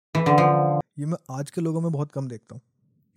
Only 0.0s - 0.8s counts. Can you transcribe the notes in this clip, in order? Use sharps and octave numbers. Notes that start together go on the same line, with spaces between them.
E3
D3
F3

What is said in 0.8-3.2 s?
ये मैं आज के लोगों में बहुत कम देखता हूँ।